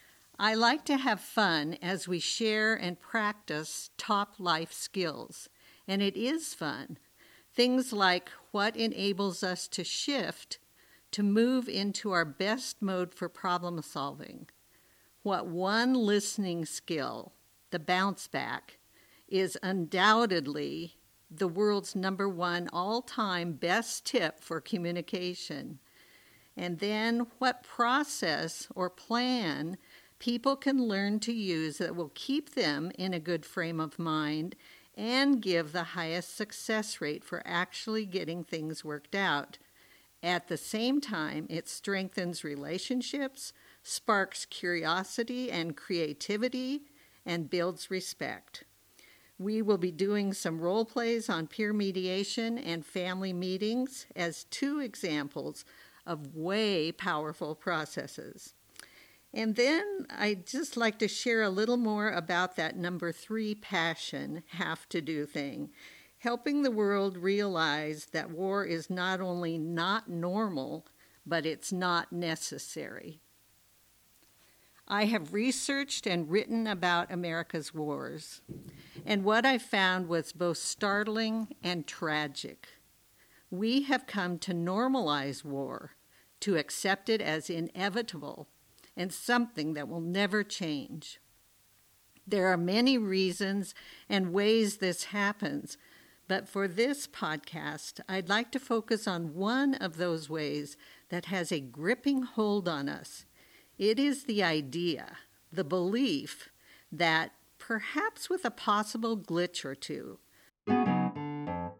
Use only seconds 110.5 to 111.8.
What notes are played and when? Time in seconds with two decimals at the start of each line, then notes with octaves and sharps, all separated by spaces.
110.67 B3 C#4 F#4 G#4
110.86 C#3 F#3 B3 D#4
111.15 D3
111.47 F2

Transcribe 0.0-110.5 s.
I like to have fun as we share and practice top life skills, and it is fun. Things like what enables us to shift to move into our best mode for problem solving. What one listening skill, the bounce back, is undoubtedly the world's number one all time best tip for communication. And then what process or plan people can learn to use that will keep them in a good frame of mind and give the highest success rate for actually getting things worked out. At the same time, it strengthens relationships, sparks curiosity and creativity, and builds respect. We will be doing some role plays on peer mediation and family meetings as two examples of way powerful processes. And then I'd just like to share a little more about that number three passion, have to do thing. Helping the world realize that war is not only not normal, but it's not necessary. I have researched and written about America's wars, and what I found was both startling and tragic. We have come to normalize war, to accept it as inevitable and something that will never change. There are many reasons and ways this happens, but for this podcast, I'd like to focus on one of those ways that has a gripping hold on us. It is the idea, the belief that, perhaps with a possible glitch or two,